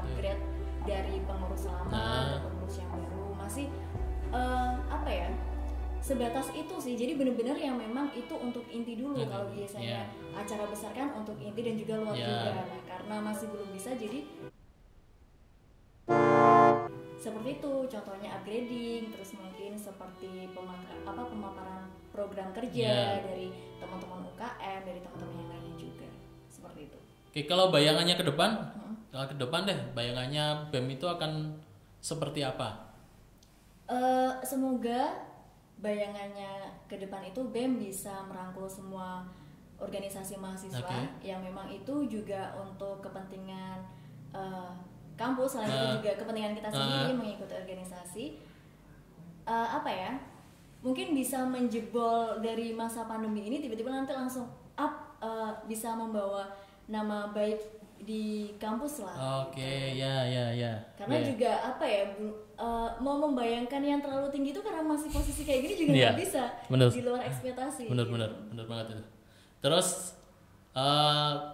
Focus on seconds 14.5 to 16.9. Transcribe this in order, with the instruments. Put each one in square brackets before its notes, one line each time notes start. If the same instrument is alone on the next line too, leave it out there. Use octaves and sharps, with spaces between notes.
[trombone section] A#2 D3 [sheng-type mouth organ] F4